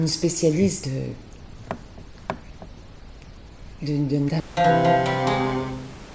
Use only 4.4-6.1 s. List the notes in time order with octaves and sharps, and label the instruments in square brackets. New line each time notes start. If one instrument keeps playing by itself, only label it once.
[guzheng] F3
[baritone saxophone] C3 [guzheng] E3
[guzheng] F3
G3
G#3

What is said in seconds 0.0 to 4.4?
une spécialiste d'un